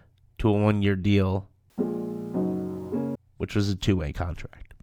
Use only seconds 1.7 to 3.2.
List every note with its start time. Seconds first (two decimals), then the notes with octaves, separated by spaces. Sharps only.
1.78 A#1 A#2 G#3
2.34 F#1 F#2 F#3 D#4 F#4
2.92 C#3 A#3 C#4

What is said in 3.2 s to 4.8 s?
which was a two way contract.